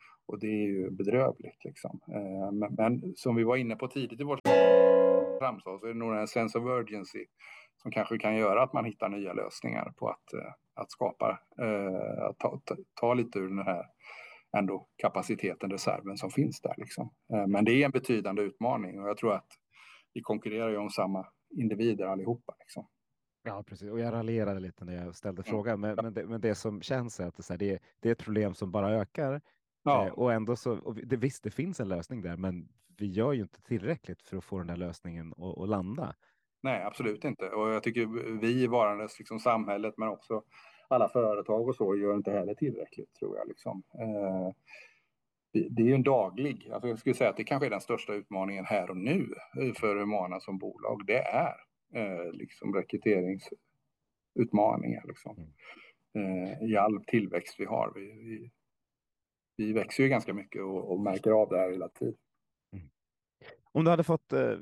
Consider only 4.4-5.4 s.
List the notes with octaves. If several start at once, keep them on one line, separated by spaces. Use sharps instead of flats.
F#2 C#4 B4 C5 A5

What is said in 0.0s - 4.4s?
Och det är ju bedrövligt. Liksom. Eh, men, men, som vi var inne på tidigt i vårt